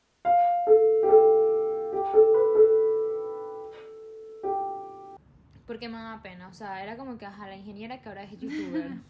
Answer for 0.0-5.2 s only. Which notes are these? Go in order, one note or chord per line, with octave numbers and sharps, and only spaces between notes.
F5
A4
G4
A4
G4
A4
B4
A4
G4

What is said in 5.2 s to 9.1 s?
Porque me daba pena. O sea, era como que, ajá, la ingeniera que ahora es youtuber.